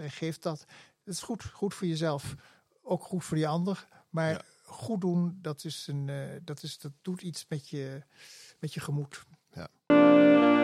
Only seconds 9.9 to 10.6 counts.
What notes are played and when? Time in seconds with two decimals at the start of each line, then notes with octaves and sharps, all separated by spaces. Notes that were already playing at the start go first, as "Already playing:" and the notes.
Already playing: C3 F3 A#3 D4
10.39 A#2 A#3